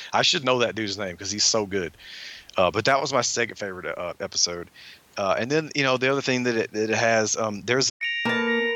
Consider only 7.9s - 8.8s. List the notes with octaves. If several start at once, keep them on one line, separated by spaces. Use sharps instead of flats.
A#6 C#7 D7 F7
A#3 A#4 B4 A5
A#6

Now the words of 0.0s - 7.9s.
I should know that dude's name because he's so good. Uh, but that was my second favorite uh, episode. Uh, and then you know the other thing that it, that it has, um, there's